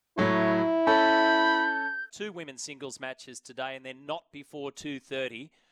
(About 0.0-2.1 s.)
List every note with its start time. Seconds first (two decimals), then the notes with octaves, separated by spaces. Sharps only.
0.18 A2 F#3 A3 E4 C#5
0.87 C#4 A4 B5 G6